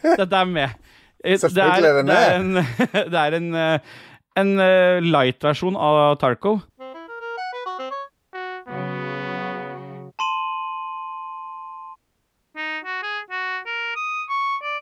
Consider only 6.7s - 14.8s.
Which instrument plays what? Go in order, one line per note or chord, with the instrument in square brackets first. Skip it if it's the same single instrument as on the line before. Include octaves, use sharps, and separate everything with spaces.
[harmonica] C4
E4
A#4
A#4
F#5
B4
F#4
C4
C#5
[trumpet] F#4
[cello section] C#3 F#3 F#4 [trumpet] B3
[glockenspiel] A5 C6 D#7 F#7
[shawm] D#4
F#4
G#4
F#4
A#4
D#6
C#6
D5